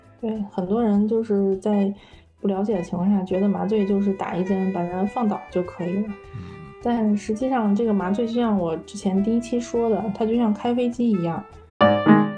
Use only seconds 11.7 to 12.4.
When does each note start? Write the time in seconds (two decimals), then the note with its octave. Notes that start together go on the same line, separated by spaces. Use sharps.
11.81 G#2 D5
12.06 D#3 G#3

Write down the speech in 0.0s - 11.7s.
对，很多人就是在不了解的情况下，觉得麻醉就是打一针把人放倒就可以了。嗯，但实际上这个麻醉就像我之前第一期说的，它就像开飞机一样，